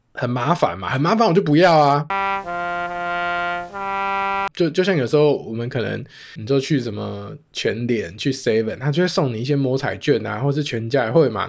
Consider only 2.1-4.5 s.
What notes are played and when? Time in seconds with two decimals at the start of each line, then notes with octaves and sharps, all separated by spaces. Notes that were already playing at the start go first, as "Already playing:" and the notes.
Already playing: G3
2.46 F3
2.88 F3
3.72 G3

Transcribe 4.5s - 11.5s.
就就像有时候我们可能，你就去什么全联、去 Seven，他就会送你一些摸彩券啊，或是全家也会嘛。